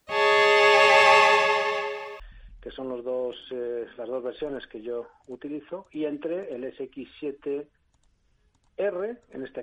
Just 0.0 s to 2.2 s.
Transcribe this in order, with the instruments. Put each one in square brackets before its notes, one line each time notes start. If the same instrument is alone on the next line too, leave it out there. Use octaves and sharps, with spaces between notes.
[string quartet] G#4 C#5 D#5 A5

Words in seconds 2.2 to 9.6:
que son los dos, eh, las dos versiones que yo utilizo, y entre el SX7R, en este